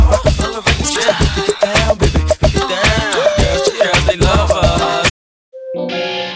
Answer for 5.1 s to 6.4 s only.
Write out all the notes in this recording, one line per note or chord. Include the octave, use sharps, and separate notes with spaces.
C5
F3 B3 D4
F#3 D4 F4 F5 G#5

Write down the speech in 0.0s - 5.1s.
Roc-A-Fella Records, yeah. We get down, baby. We get down. Girls, the girls, they love us.